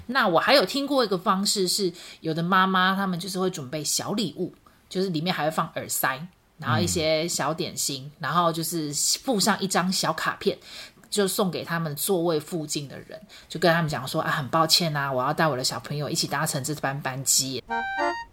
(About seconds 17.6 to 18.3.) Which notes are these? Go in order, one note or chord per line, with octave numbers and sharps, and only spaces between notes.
A#3 G5
D4 F4 A#5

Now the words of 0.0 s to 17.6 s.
那我还有听过一个方式是，有的妈妈他们就是会准备小礼物，就是里面还会放耳塞，然后一些小点心，嗯。然后就是附上一张小卡片。就送给他们座位附近的人，就跟他们讲说啊，很抱歉啊，我要带我的小朋友一起搭乘这班班机。